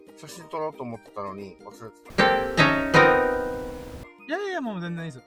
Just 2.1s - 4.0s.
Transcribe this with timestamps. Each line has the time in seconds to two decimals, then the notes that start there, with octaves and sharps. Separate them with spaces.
2.18 A#3 C4 G4 A4
2.57 C#4 D#4 E5 A5 A#5
2.94 B3 C4 D#4 F4 A#4